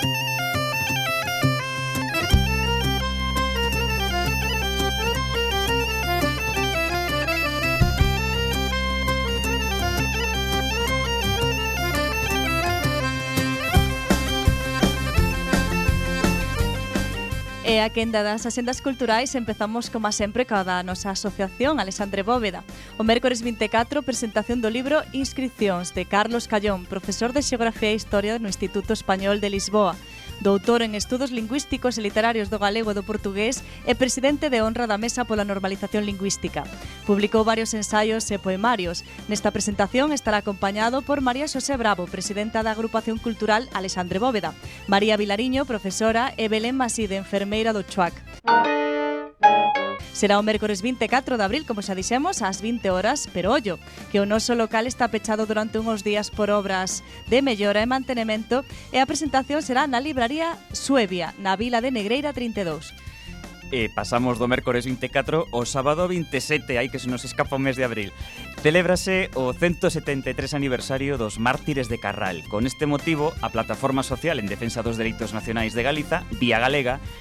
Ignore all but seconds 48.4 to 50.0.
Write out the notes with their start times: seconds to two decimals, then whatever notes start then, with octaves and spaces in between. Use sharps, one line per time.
48.48 G#2 E3 A#3 A#5 D6 F#6
48.64 D4 A4 D#5
49.43 A2 D3 G#3 G#5
49.75 G2 C#5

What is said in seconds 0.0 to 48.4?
a quenda das asendas culturais empezamos, como sempre, coa da nosa asociación Alexandre Bóveda. O mércores 24, presentación do libro Inscripcións de Carlos Callón, profesor de Xeografía e Historia no Instituto Español de Lisboa doutor en Estudos Lingüísticos e Literarios do Galego e do Portugués e presidente de honra da Mesa pola Normalización Lingüística. Publicou varios ensaios e poemarios. Nesta presentación estará acompañado por María Xosé Bravo, presidenta da Agrupación Cultural Alexandre Bóveda, María Vilariño, profesora, e Belén Maside, enfermeira do Chuac.